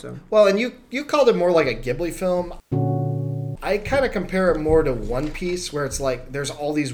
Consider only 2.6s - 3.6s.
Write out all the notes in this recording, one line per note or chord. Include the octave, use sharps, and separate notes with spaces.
A#2 D3 C#4 F#4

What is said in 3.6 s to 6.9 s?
I kind of compare it more to One Piece, where it's like there's all these